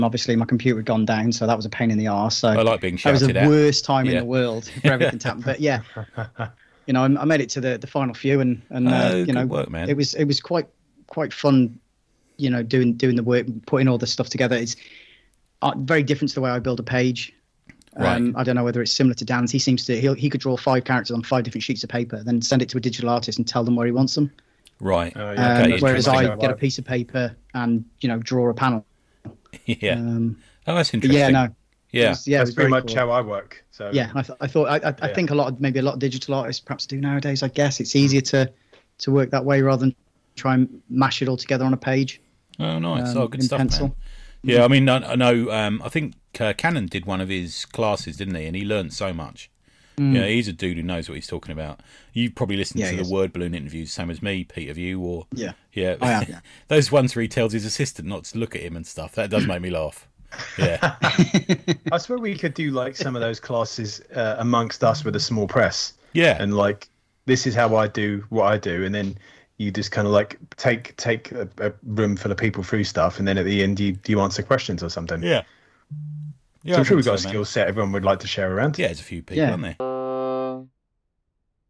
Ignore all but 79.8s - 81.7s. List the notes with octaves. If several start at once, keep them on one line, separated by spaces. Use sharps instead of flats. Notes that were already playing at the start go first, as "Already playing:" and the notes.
Already playing: C3